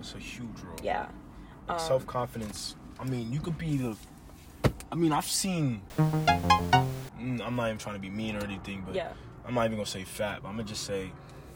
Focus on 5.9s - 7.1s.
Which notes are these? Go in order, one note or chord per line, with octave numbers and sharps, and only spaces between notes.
D#3
D#3
F2 F5 G#5
F2
G#5 C6
F2
C3 F#5 A#5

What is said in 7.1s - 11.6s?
mm, I'm not even trying to be mean or anything, but Yeah. I'm not even gonna say fat. But I'm gonna just say